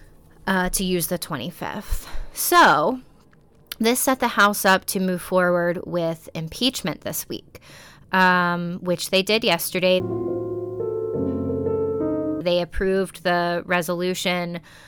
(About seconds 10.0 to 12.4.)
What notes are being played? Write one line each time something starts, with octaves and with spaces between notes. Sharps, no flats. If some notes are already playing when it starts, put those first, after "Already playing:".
Already playing: A2 F#3 C4 F4 F#4
F4
C5
A4
F#2 C#3 A3 C4 A4
A4
A4
D#4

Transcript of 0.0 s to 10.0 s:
uh, to use the 25th. So this set the House up to move forward with impeachment this week, um, which they did yesterday.